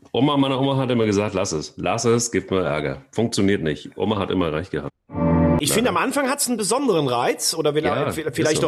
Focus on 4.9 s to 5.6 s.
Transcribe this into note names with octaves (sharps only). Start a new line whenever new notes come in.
E2 D3 F3 D4